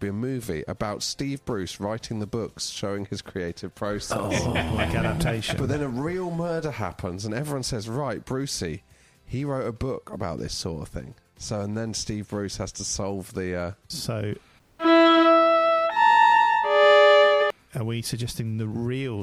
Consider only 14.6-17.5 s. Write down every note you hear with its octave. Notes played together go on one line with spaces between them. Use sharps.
E4 E5
E5
A5 A#5
G#4 D5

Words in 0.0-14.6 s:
be a movie about Steve Bruce writing the books, showing his creative process. Oh, like adaptation. But then a real murder happens, and everyone says, "Right, Brucey, he wrote a book about this sort of thing." So, and then Steve Bruce has to solve the. Uh, so,